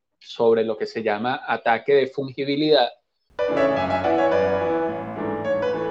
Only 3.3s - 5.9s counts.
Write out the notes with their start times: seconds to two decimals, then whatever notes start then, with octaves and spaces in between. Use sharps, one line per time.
3.39 B4 D5
3.48 C#3 E3 A3 D4
3.57 C#5 E5
3.76 F#2 E5 G#5
3.90 E5 G#5
4.04 E3 B3 E4 D5 F#5
4.18 C#5
4.31 F#2 B4 D5
4.60 E3 B3 E4
4.88 A1
5.16 G#2 E3 A3 D4
5.44 A1 C#5
5.62 B4
5.74 E3 A3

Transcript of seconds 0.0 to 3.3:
sobre lo que se llama ataque de fungibilidad,